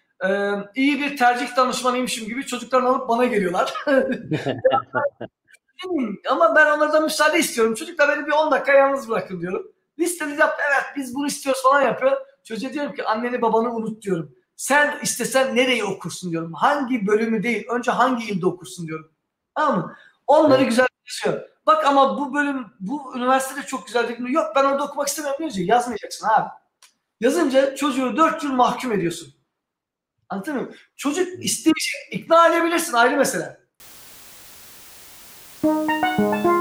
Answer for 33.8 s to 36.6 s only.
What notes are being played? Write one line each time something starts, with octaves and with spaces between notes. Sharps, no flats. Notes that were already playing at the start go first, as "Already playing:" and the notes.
D#4
A#5
F#5
G#3
A5
F4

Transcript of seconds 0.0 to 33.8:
e, iyi bir tercih danışmanıymışım gibi çocuklarını alıp bana geliyorlar. Ama ben onlardan müsaade istiyorum. Çocuklar beni bir 10 dakika yalnız bırakın diyorum. Listenizi yap. Evet biz bunu istiyoruz falan yapıyor. Çocuğa diyorum ki anneni babanı unut diyorum. Sen istesen nereyi okursun diyorum. Hangi bölümü değil. Önce hangi ilde okursun diyorum. Tamam mı? Onları Evet. güzel yaşıyor. Bak ama bu bölüm, bu üniversitede çok güzel değil? Yok ben orada okumak istemiyorum diyorsun. Yazmayacaksın abi. Yazınca çocuğu dört yıl mahkum ediyorsun. Anladın mı? Çocuk isteyecek. ikna edebilirsin ayrı mesele.